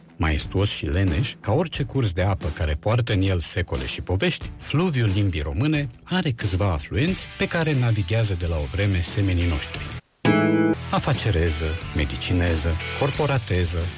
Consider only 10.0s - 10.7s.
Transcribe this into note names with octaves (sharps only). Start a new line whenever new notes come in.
A2 E3 G#3 D#4 A4